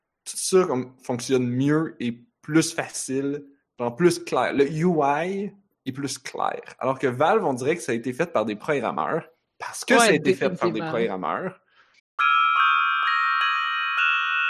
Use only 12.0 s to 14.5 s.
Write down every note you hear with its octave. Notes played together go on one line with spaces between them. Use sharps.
D6 E6 F6 G#6 D7 D#7
C#6 D#6 E6 G6
D#6 G#6 A#6
C#6 G#6 D#7 F#7
F6 F#6 E7 F7